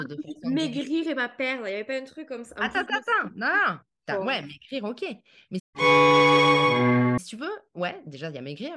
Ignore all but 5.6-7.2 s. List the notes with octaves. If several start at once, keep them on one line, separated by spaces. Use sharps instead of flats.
D3 G#4 B4 C#6
B2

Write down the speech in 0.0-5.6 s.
ah, de façon... Maigrir et pas perdre, il n'y avait pas un truc comme ça. Attends, attends, attends, non, Ouais, maigrir, ok. Mais